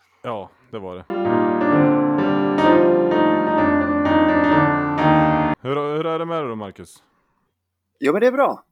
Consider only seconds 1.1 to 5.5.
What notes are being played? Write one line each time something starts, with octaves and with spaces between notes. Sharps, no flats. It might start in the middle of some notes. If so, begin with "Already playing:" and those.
Already playing: G3 F4
A#2 D#4
D4
D3 C4
G3
D#4
F3 F4
A3 D#4
D#4
F2 D4
D4
F2 D#4
D4
D#4
D3 D4
D#2 D#4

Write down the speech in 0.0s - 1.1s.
Ja, det var det.